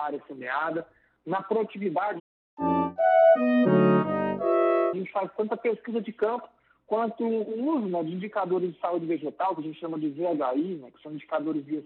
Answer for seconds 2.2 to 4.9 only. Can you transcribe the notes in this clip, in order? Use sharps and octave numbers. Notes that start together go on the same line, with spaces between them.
F2 C#4 E4 G4 D5 A5
E5 F#5
B3 D#5
D3 F#3 A3 C#4 D#4
G1 D#4
F4 G4 B4 C#5 D#5 E5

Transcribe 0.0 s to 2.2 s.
área semeada. Na produtividade,